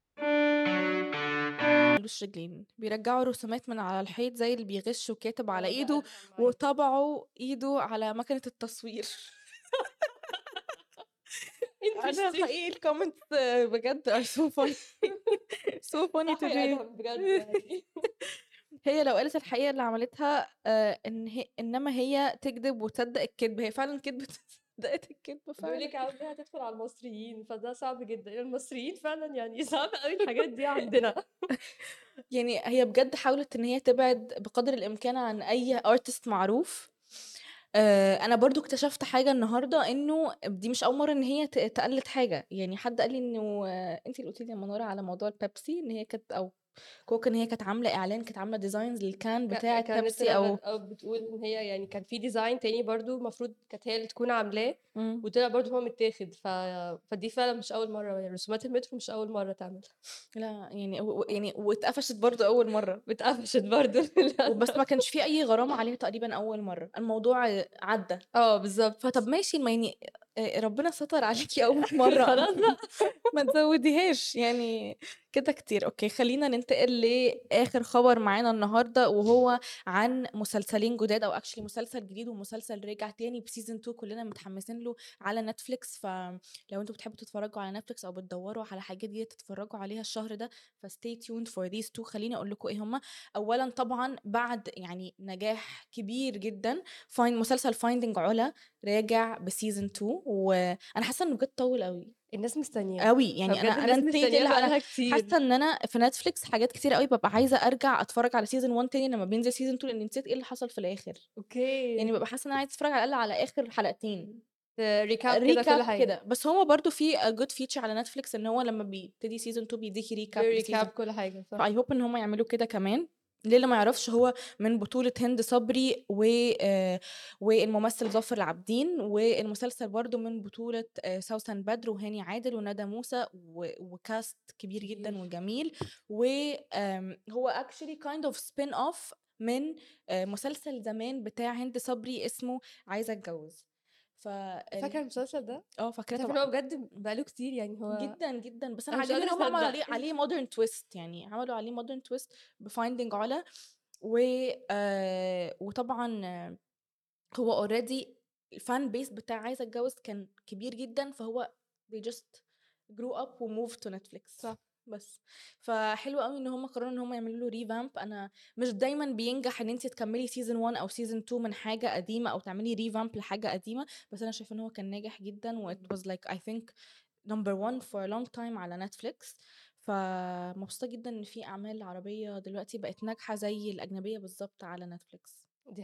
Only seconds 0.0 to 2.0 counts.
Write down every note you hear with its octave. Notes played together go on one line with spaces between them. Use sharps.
D4
F#3
D3
B2 D4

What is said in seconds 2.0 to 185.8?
لوش رجلين، بيرجّعوا رسومات من على الحيط زي اللي بيغش وكاتب على ده إيده أسهل معايا. وطبعوا إيده على ماكينة التصوير. أنا interesting. حقيقي الcomments بجد so funny صح يا today. أدهم بجد يعني. هي لو قالت الحقيقة اللي عملتها آآ إن ه إنما هي تكدب وتصدّق الكدب، هي فعلًا كدبت صدّقت بيقول فعلًا. لِك عاوزاها تدخل على المصريين، فده صعب جدًا، المصريين فعلًا يعني صعب أوي الحاجات دي عندنا. يعني هي بجد حاولت إن هي تبعد بقدر الإمكان عن أي artist معروف. آآ أنا برضه اكتشفت حاجة النهارده إنه دي مش أول مرّة إن هي تقلد حاجة، يعني حد قال لي إنه أنتِ اللي قُلتِ لي يا منورة على موضوع البيبسي إن هي كانت أو كوكا إن هي كانت عاملة إعلان كانت عاملة designs للكان كانت بيبسي أو آه بتقول إن هي يعني كان في design تاني برضه المفروض كانت هي اللي تكون عاملاه،. وطلع برضه هو متاخد، ف فدي فعلًا مش أول مرّة، يعني رسومات المترو مش أول مرّة تعمل. لا يعني و يعني واتقفشت برضه أول مرّة. واتقفشت برضه وبس ما كانش في أي غرامة عليها تقريبًا أول مرّة، الموضوع عدّى. آه بالضبط. فطب ماشي ما يعني آآ ربنا ستر عليكِ أول مرّة خلاص. ما تزوّديهاش يعني كده كتير. okay خلّينا ننتقل لآخر خبر معانا النهارده وهو عن مسلسلين جداد أو actually مسلسل جديد ومسلسل رجع تاني بseason 2 كلنا متحمسين له على Netflix، فلو أنتم بتحبوا تتفرّجوا على Netflix أو بتدوّروا على حاجات جديدة تتفرّجوا عليها الشهر ده فstay tuned for these 2 خلّيني أقول لكم إيه هم. أولًا طبعًا بعد يعني نجاح كبير جدًا find مسلسل finding علا راجع بseason 2 وأنا حاسة إنه بجد طوّل أوي، الناس مستنياه. أوي. يعني أنا الناس نسيت كتير. حاسة إن أنا في Netflix حاجات كتيرة أوي بابقى عايزة أرجع أتفرّج على season 1 تاني لمّا بينزل season 2 لإني نسيت إيه اللي حصل في الآخر. أوكي. يعني بابقى حاسة إن أنا عايزة أتفرّج على الأقل على آخر حلقتين. recap حاجة. كده، بس هو برضه في good feature على Netflix إن هو لمّا بيبتدي season 2 بيدّيكِ recap recap لseason كل حاجة صح. فI hope إن هم يعملوا كده كمان. للي ما يعرفش هو من بطولة هند صبري و آآ والممثل ظافر العابدين، والمسلسل برضه من بطولة آآ سوسن بدر وهاني عادل وندى موسى و وcast كبير جدًا. وجميل. وآمم هو actually kind of spin off من آآ مسلسل زمان بتاع هند صبري اسمه عايزة أتجوّز. ف ال فاكرة المسلسل ده؟ آه فاكراه أنتِ عارفة طبعًا. هو بجد بقى له كتير يعني هو جدًا، جدًا. بس أنا أنا عاجبني قادرة هم عملوا عليه. عليه modern twist يعني عملوا عليه modern twist بfinding علا و آآ وطبعًا هو already الfan base بتاع عايزة أتجوّز كان كبير جدًا، فهو they just grew up وmoved to Netflix. صح. بس. فحلو أوي إن هم قرروا إن هم يعملوا له revamp أنا مش دايمًا بينجح إن أنتِ تكمّلي season 1 أو season 2 من حاجة قديمة أو تعملي revamp لحاجة قديمة، بس أنا شايفة إن هو كان ناجح جدًا was like I think number one for a long time على Netflix. فمبسوطة جدًا إن في أعمال عربية دلوقتي بقت ناجحة زي الأجنبية بالضبط على Netflix. دي